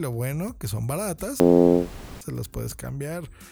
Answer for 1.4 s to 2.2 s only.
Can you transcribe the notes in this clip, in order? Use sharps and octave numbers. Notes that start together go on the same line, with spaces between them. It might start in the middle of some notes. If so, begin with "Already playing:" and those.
Already playing: F2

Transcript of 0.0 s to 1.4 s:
lo bueno que son baratas,